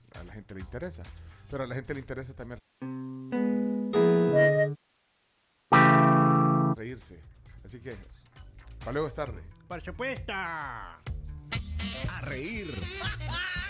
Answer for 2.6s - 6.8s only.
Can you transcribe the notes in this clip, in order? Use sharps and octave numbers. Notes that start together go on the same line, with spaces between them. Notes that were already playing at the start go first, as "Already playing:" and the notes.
C3
G#3 B3
F3 A#3 B3 E4 G#4
D3 D#5
C#3 E3 A3 G4